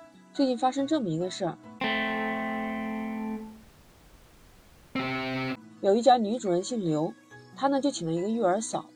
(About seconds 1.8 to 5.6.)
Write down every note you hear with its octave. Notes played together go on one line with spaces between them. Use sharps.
A3 C4
C4 G4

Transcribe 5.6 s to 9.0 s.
有一家女主人姓刘，她呢就请了一个育儿嫂。